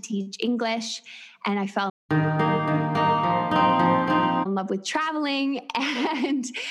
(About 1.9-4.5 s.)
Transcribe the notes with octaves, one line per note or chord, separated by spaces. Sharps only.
D#3
A#3 D#4
D#3
A#3 D#4
F3
C4 D#4
F3
C4 D#4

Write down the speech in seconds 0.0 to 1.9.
teach English. And I fell